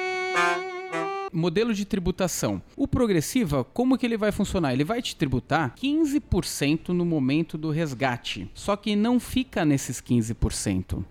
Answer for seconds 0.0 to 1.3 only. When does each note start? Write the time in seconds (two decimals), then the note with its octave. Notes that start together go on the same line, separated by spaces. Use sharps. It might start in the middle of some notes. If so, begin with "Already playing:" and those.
Already playing: F#4
0.34 F3
0.92 E3 G4